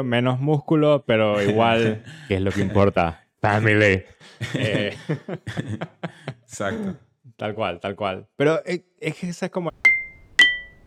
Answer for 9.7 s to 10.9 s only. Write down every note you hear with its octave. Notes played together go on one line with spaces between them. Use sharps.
C7
B6 G7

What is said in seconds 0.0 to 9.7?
menos músculo, pero igual, ¿qué es lo que importa? Family. Eh, Exacto. Tal cual, tal cual. Pero eh, es que ese es como